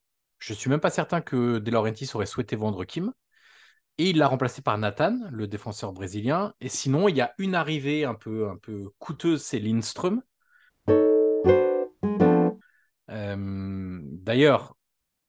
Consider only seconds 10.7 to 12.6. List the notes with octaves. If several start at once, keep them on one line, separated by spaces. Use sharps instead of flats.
D#4 A4 C#5
D4 F#4 G#4 B4 C5
G#3
F3 A3 B3 C4 D4